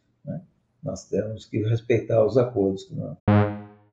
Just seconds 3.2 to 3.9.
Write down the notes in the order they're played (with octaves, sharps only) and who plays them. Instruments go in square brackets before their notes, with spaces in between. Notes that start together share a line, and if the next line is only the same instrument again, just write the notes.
[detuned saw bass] G#2